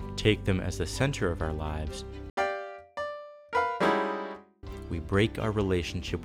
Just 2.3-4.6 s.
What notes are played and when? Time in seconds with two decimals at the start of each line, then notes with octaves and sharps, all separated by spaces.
2.37 G4 D5 F5 G5
2.97 D5
3.53 A#4 B4 F5
3.81 G3 G#3 C#4 D#4 E4 F#4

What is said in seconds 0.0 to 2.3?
take them as the center of our lives,